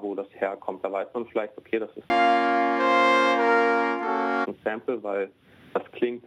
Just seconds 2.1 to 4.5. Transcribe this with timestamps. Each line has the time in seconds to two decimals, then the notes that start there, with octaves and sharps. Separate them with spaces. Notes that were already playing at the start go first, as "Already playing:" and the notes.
Already playing: A#3 C#4 F4 F5
2.79 C5
3.40 A#4
4.01 A#3 C#4 F#4 A4